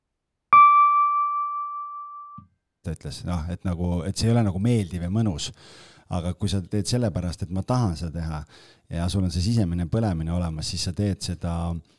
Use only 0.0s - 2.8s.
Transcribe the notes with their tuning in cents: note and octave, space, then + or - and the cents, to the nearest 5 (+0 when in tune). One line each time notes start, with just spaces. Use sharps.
D6 -10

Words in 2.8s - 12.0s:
ta ütles, noh, et nagu, et see ei ole nagu meeldiv ja mõnus. aga kui sa teed sellepärast, et ma tahan seda teha ja sul on see sisemine põlemine olemas, siis sa teed seda,